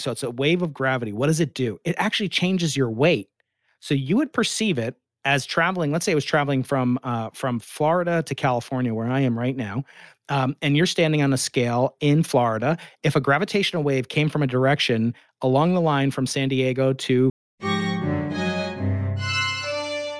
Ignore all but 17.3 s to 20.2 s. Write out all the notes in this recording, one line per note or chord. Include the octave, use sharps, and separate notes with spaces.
G#2 F3 G4 C#6 A#6
F#2 D3 F#3
F3 F#3 G#3 D#5 G#5
G2 C3
C6 E6 F#6
D4 D5